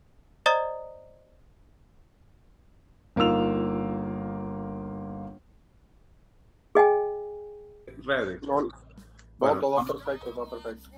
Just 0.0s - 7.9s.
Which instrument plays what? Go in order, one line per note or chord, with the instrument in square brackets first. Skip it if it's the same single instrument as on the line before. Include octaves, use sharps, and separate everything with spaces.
[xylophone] C5 D5 D#5 A#5 D#6 A6
[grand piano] G1 A#3 D#4 F4 E6 F7
[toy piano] G#4 D#5 G5 G#5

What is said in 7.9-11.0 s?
ready. No, todo perfecto, todo perfecto.